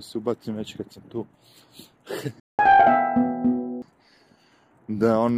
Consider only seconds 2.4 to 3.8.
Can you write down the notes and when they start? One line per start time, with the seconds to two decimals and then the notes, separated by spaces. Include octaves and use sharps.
2.59 G#5
2.65 G5
2.72 F#5
2.79 F5
2.87 B3 E5
3.16 B3
3.44 B3